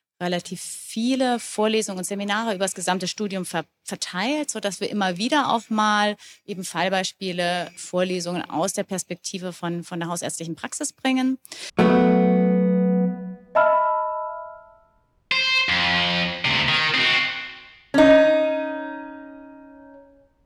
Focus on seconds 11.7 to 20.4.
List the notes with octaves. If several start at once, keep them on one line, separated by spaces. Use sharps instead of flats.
F#3 A3 B3
D#5 E5 A5 B5 E6 F6
C5
F2
D2 C3
D#3
C4 F#4
C#4 D#4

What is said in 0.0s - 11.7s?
relativ viele Vorlesungen und Seminare über das gesamte Studium ver verteilt, so dass wir immer wieder auch mal eben Fallbeispiele, Vorlesungen aus der Perspektive von, von der hausärztlichen Praxis bringen.